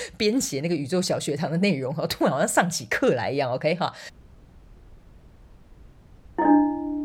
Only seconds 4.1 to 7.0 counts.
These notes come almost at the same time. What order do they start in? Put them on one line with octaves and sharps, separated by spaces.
E4 D#5 D4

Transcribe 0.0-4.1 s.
编写那个宇宙小学堂的内容哈，突然好像上起课来一样，OK 哈。